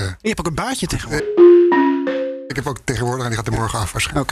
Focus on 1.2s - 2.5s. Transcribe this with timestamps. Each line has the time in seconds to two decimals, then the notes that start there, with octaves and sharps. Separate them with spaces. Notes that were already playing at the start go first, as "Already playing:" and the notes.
Already playing: G#4
1.37 F4
1.72 C#4
2.07 C5